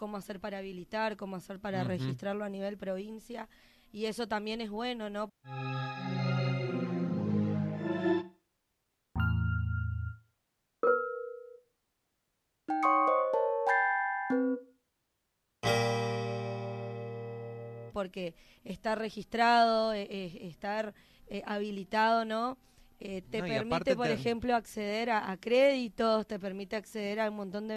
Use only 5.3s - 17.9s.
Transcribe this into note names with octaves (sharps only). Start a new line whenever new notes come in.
C3 G#5 D#6 E6
C3 F#3 D#6 F6 C7
B2 F3 C4
G#2 D#3 G#3
F#3 E4 F4 A5 A6
E2 A2 F6
A#4 B4
D#4 G5
C#5 F#5 C6 C#6 D#6 C#7
C5 D#5
A#4 C#5 A5
G5 G#5 B5 G6 A6 C7
C4 B4
A#2 G3 A#4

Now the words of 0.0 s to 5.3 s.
Cómo hacer para habilitar, cómo hacer para registrarlo a nivel provincia. Y eso también es bueno, ¿no?